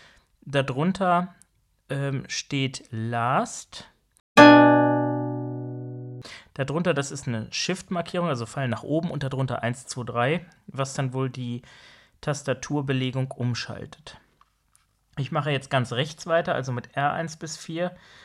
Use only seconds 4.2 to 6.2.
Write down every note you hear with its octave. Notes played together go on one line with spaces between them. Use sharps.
B2 D4 G#5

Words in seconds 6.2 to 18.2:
Darunter, das ist eine Shift-Markierung, also Pfeil nach oben und darunter 1, 2, 3, was dann wohl die Tastaturbelegung umschaltet. Ich mache jetzt ganz rechts weiter, also mit R1 bis 4.